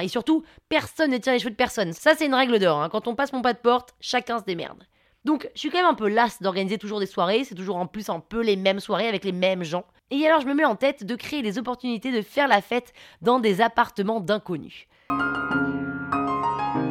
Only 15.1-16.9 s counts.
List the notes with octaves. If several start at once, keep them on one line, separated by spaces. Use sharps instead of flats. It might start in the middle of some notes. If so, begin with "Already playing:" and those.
Already playing: C#2 C#3 C6 D#6
F6
F6
F2 C#3 F6
C#2 C#3 D#6
C6
A#5
G#5
C3 D#3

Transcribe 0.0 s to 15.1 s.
hein. Et surtout, personne ne tire les cheveux de personne. Ça, c'est une règle d'or. hein. Quand on passe mon pas de porte, chacun se démerde. Donc, je suis quand même un peu lasse d'organiser toujours des soirées. C'est toujours en plus un peu les mêmes soirées avec les mêmes gens. Et alors, je me mets en tête de créer des opportunités de faire la fête dans des appartements d'inconnus.